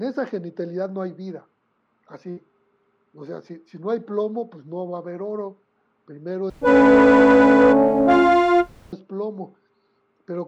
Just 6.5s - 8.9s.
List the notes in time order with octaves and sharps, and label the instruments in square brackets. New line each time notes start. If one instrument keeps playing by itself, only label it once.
[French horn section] D3 A3 C#4 [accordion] B4
[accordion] F4 F5